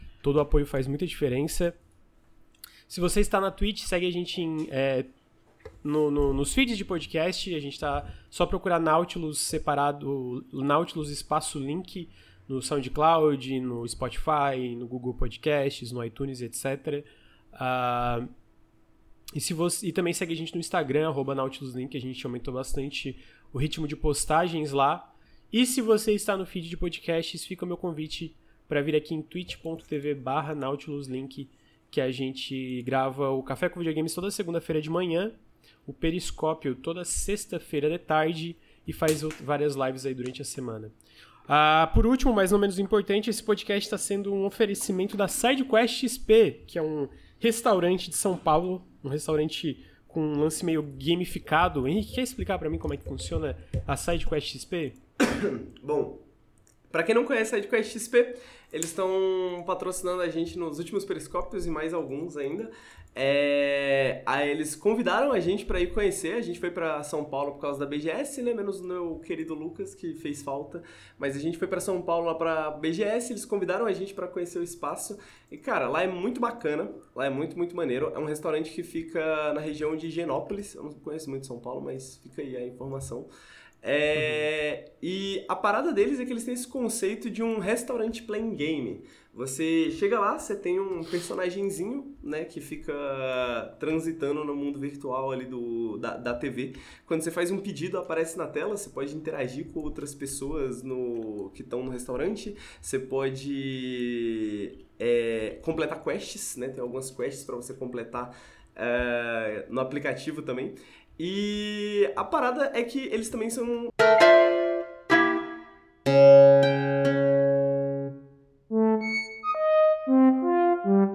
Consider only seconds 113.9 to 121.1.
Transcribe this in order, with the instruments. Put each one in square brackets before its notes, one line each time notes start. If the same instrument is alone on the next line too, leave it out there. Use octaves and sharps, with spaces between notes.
[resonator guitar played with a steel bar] A3 A#4
F4 C5 D5 E5
A#3 E4 G4
[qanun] C#3
G5
C#4
[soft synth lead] A3
C#7
D#6
D#5
C4
F4
G3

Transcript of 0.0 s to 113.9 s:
Todo o apoio faz muita diferença. Se você está na Twitch, segue a gente em, é, no- no- nos feeds de podcast. A gente tá só procurar Nautilus separado, Nautilus espaço link no SoundCloud, no Spotify, no Google Podcasts, no iTunes, etc. Ah, e, se você, e também segue a gente no Instagram, arroba NautilusLink, a gente aumentou bastante o ritmo de postagens lá. E se você está no feed de podcasts, fica o meu convite para vir aqui em twitch.tv barra NautilusLink, que a gente grava o Café com Videogames toda segunda-feira de manhã, o Periscópio toda sexta-feira de tarde e faz várias lives aí durante a semana. Ah, por último, mas não menos importante, esse podcast está sendo um oferecimento da SideQuest XP, que é um restaurante de São Paulo, um restaurante com um lance meio gamificado. Henrique, quer explicar para mim como é que funciona a SideQuest XP? Bom, pra quem não conhece a EdQuest XP, eles estão patrocinando a gente nos últimos periscópios e mais alguns ainda. É, eles convidaram a gente pra ir conhecer. A gente foi pra São Paulo por causa da BGS, né? Menos o meu querido Lucas que fez falta. Mas a gente foi pra São Paulo lá pra BGS. Eles convidaram a gente pra conhecer o espaço. E cara, lá é muito bacana. Lá é muito, muito maneiro. É um restaurante que fica na região de Higienópolis. Eu não conheço muito São Paulo, mas fica aí a informação. É, E a parada deles é que eles têm esse conceito de um restaurante playing game. Você chega lá, você tem um personagemzinho, né, que fica transitando no mundo virtual ali do, da, da TV. Quando você faz um pedido, aparece na tela, você pode interagir com outras pessoas no, que estão no restaurante, você pode é, completar quests, né, tem algumas quests para você completar é, no aplicativo também. E a parada é que eles também são.